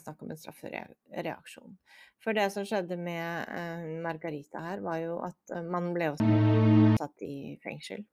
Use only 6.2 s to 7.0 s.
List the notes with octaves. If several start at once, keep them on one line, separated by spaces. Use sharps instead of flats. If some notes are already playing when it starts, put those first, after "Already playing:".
Already playing: A2 A3 D#4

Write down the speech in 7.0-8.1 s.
satt i fengsel.